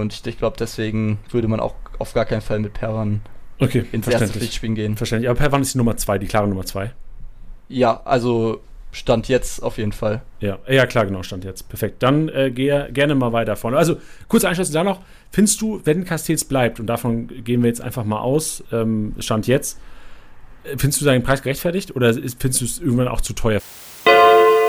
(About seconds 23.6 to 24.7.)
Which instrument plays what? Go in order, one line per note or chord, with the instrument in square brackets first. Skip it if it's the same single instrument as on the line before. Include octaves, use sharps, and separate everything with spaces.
[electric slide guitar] F4 [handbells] A4 C#5